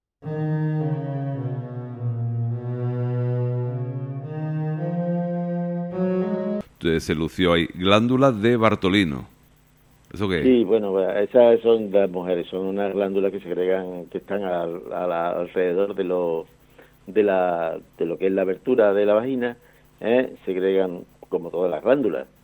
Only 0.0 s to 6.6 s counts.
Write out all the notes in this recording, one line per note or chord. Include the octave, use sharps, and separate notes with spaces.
D#3
C#3
B2
A#2
B2
C#3
D#3
F3
F#3
G#3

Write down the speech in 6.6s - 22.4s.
eh, se lució ahí. Glándulas de Bartolino. ¿Eso qué Sí, bueno, esas son las mujeres, son unas glándulas que se agregan, que están alrededor de lo, de, la, de lo que es la abertura de la vagina, ¿eh? se agregan como todas las glándulas